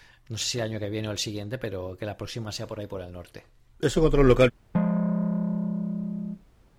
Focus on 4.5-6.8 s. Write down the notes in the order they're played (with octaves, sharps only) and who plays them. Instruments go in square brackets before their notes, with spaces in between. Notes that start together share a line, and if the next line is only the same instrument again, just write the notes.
[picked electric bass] F3 G#3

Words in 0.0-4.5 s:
no sé si el año que viene o el siguiente, pero que la próxima sea por ahí por el norte. Eso control local.